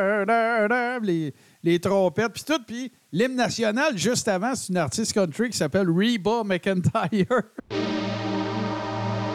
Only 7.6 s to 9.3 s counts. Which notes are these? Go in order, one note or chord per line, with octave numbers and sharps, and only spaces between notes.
A2 G3 D#4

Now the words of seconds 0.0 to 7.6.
Les, les trompettes, puis tout. Puis l'hymne national, juste avant, c'est une artiste country qui s'appelle Reba McIntyre.